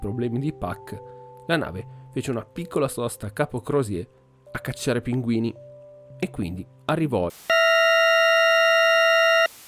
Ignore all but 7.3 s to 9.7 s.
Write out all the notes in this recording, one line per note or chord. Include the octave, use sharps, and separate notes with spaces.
E5 F6 A#6